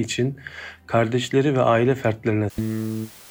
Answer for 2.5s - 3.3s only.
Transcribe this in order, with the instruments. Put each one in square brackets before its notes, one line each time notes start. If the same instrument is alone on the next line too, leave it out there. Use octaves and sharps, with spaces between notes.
[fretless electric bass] A2